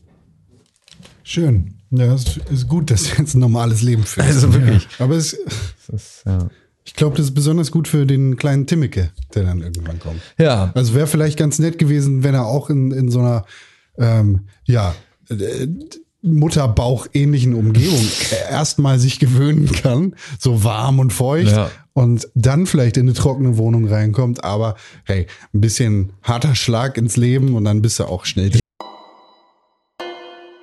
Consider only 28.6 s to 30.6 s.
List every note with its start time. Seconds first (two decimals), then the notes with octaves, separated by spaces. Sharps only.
28.80 B5
30.00 F4 B4